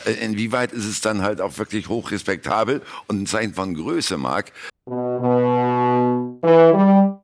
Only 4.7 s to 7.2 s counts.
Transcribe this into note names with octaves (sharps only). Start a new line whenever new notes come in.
B2
B2
E3
G3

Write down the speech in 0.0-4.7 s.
Inwieweit ist es dann halt auch wirklich hochrespektabel und ein Zeichen von Größe, Marc,